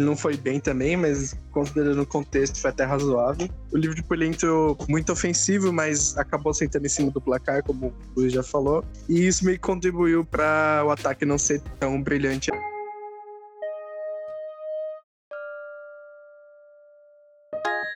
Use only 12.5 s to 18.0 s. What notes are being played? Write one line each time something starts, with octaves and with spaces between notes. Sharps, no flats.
G#4 C7
D#5
D5 F6
D#5
F4 G#4 G#5 G#6 A#6